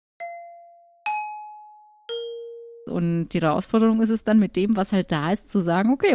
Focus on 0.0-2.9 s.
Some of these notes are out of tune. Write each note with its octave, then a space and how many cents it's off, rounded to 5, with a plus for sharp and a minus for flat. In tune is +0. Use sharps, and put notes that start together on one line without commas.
F5 -30
G#5 +30
A#4 +5